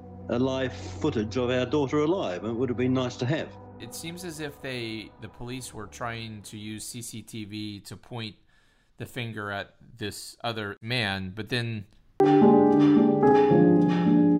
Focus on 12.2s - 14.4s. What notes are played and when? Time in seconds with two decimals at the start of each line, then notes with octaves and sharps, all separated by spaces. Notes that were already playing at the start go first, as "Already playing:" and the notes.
Already playing: D3 G4
12.41 G#3 D4
12.68 D3
12.96 G#3 D4
13.22 C3 G#4
13.50 F3 G#3 D4
13.77 F3
14.05 G#3 D4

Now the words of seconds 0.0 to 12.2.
uh, live footage of our daughter alive, and it would have been nice to have. It seems as if they, the police, were trying to use CCTV to point the finger at this other man, but then